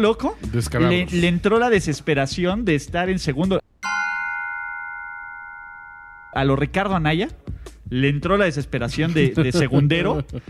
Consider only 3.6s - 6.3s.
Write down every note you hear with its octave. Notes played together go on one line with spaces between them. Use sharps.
G#5 A#5 C6 F6 F#6 C7